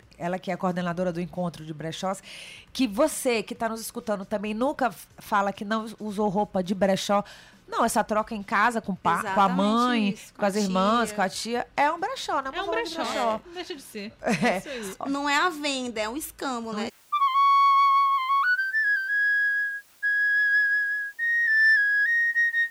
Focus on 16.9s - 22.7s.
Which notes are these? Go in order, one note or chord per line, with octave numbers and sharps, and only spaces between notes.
D6
C#6
C6
C#6
C6
C#6
F#6
G6
A6
G#6
G6
G#6
G#6
A#6
A6
G#6
A#6
A#6
A#6